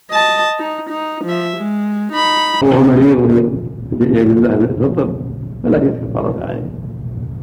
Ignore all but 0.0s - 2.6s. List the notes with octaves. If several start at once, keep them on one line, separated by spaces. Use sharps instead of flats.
D#5 A5
D#4
D#4
F3 E5
G#3
D#4 B5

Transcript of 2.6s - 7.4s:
هو مريض يجوز له الفطر فلا كفارة عليه